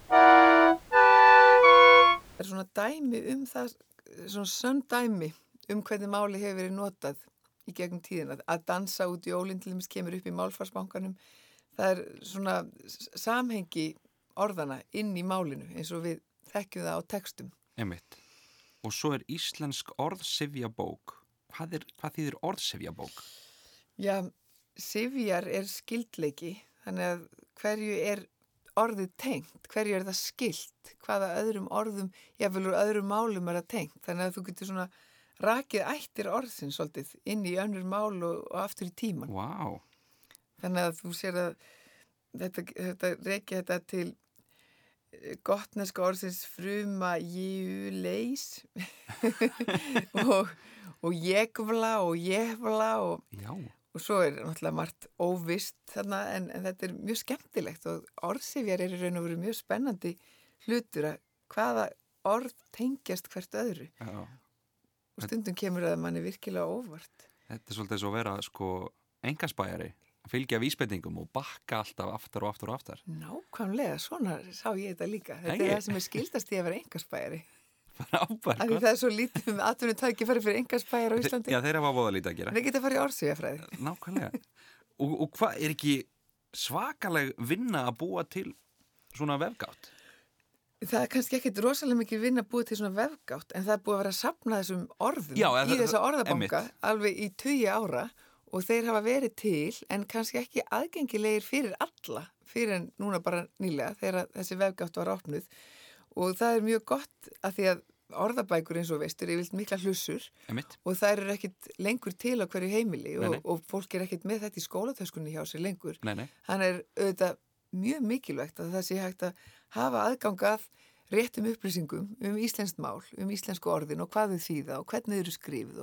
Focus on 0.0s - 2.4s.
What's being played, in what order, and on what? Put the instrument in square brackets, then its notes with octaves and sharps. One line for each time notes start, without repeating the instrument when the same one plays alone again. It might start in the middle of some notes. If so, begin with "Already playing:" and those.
[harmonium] E4 F#5 [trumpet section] F4 A#4 D5
[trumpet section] G4 A5 [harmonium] B4
[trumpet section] F4 C#6